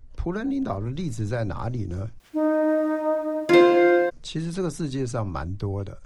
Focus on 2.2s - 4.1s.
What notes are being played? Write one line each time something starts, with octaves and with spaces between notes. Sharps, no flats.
D#4
F4 C5